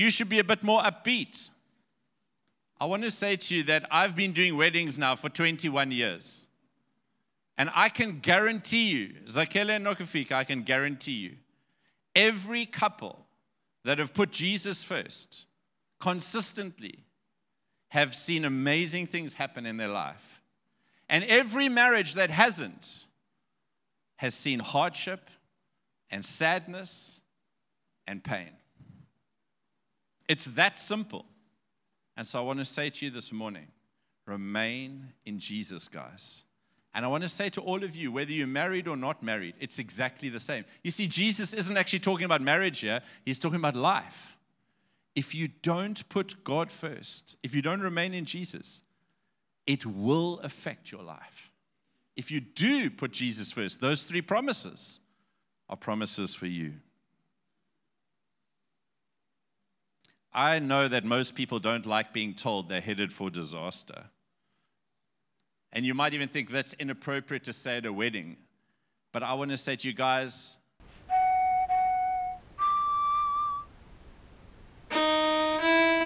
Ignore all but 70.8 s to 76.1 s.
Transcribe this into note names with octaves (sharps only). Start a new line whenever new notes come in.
F#5
F#5
D6
D#4
E4